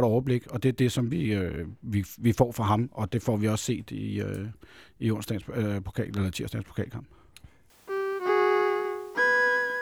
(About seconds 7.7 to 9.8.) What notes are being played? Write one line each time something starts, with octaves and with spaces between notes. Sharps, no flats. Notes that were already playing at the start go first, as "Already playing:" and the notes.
G4
F#4 G#4
B4 G#6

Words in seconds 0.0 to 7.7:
overblik, og det er det, som vi, øh, vi, vi får fra ham, og det får vi også set i, øh, i onsdagens øh, pokal, eller tirsdagens pokalkamp.